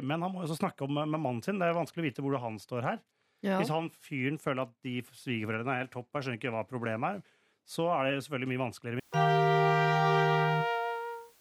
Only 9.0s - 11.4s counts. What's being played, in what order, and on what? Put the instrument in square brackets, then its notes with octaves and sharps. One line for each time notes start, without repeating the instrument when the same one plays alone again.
[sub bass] D#3 [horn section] G4 [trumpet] A#4 [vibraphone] F5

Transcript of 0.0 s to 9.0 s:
Men han må også snakke om med mannen sin. Det er vanskelig å vite hvor han står her. Ja. Hvis han fyren føler at de svigerforeldrene er helt topp, jeg skjønner ikke hva problemet er, så er det selvfølgelig mye vanskeligere.